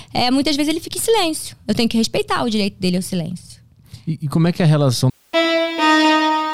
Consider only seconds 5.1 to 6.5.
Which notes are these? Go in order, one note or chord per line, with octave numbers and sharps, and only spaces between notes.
E4
D#4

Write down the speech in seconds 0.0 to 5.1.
é, muitas vezes ele fica em silêncio. Eu tenho que respeitar o direito dele ao silêncio. E, e como é que é a relação